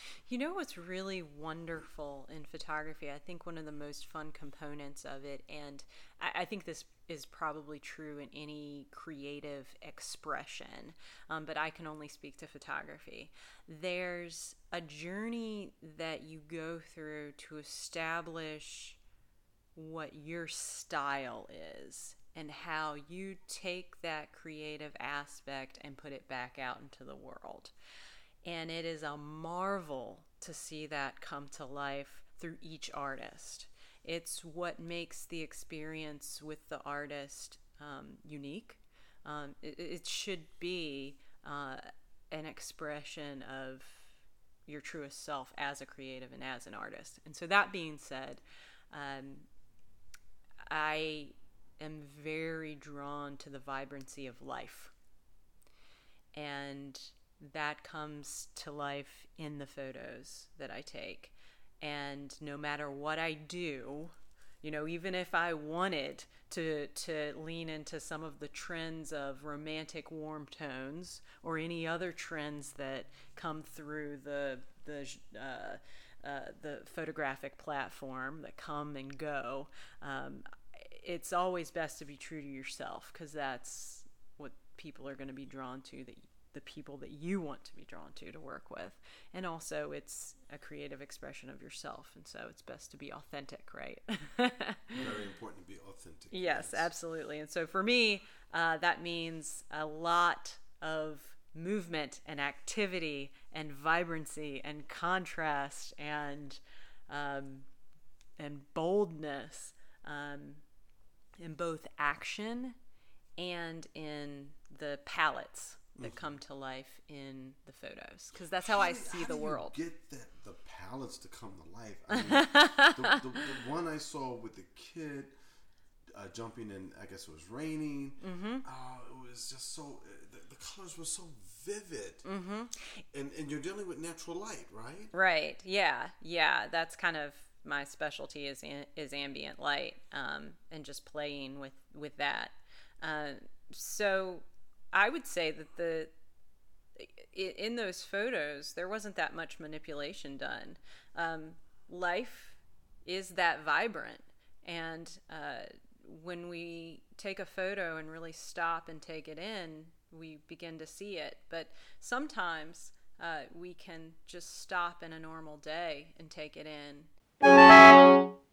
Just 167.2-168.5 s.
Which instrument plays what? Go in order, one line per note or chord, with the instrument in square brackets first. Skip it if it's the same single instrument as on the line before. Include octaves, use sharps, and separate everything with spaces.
[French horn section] F#3 C#4 G#4 [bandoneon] G#5
[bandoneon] A5
E5 G#5